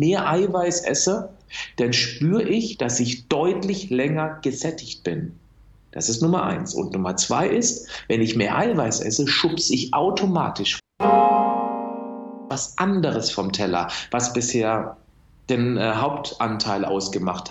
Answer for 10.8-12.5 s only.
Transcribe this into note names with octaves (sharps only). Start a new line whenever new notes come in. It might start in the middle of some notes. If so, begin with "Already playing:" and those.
G3 G#3 A#3 C4